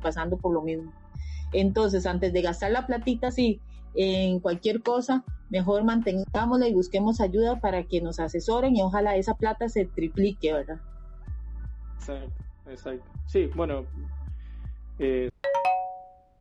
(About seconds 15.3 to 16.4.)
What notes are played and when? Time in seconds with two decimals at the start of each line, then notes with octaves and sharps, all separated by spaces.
15.44 C#5
15.55 A#5
15.65 F#5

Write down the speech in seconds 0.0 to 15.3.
pasando por lo mismo. Entonces, antes de gastar la platita así en cualquier cosa, mejor mantengámosla y busquemos ayuda para que nos asesoren y ojalá esa plata se triplique, ¿verdad? Exacto, exacto. Sí, bueno, eh,